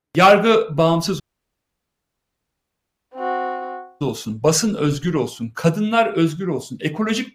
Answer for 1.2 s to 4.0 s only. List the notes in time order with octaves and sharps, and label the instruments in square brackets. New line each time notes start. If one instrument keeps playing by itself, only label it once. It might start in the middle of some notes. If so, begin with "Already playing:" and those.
[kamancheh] C4 F#4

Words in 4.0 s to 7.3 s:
olsun, basın özgür olsun, kadınlar özgür olsun, ekolojik